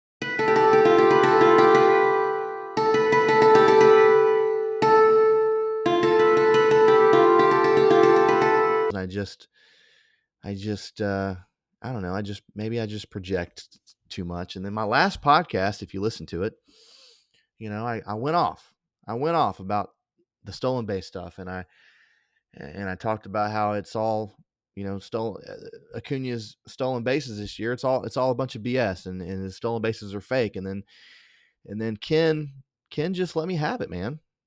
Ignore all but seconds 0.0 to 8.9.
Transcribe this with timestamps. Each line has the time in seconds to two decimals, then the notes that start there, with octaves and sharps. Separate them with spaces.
0.22 B4
0.39 A4
0.48 G4
0.56 A4
0.73 G4
0.85 F4
0.98 G4
1.11 B4
1.23 A4
1.41 F4
1.58 G4
1.75 B4
2.77 A4
2.94 B4
3.12 B4
3.28 A4
3.42 A4
3.55 G4
3.68 A4
3.81 B4
4.82 A4
5.86 F4
6.03 A4
6.19 B4
6.37 A4
6.54 B4
6.71 A4
6.88 G4
7.13 F4
7.39 G4
7.51 A4
7.64 A4
7.77 G4
7.90 F4
8.03 A4
8.16 A4
8.28 B4
8.42 A4